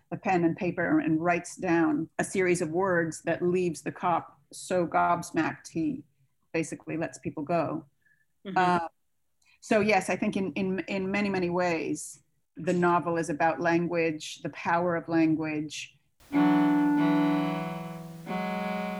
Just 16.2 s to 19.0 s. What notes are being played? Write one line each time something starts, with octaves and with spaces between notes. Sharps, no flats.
E3 F#3 D4
E3 F#3
F#3 G#3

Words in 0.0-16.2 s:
a pen and paper and writes down a series of words that leaves the cop so gobsmacked he basically lets people go. Mm-hmm. Uh, so yes, I think in, in in many many ways the novel is about language, the power of language,